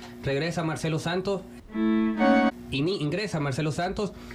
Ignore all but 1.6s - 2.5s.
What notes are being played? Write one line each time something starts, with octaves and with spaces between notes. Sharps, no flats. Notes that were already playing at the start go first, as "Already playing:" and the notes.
A3 E4
A3 A#3 C#4 D#4 C#5 F#5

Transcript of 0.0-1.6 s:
regresa Marcelo Santos